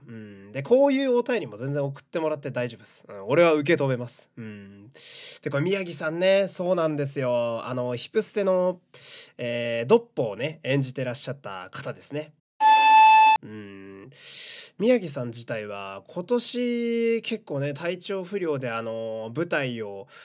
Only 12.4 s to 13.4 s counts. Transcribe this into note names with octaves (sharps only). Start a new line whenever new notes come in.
A5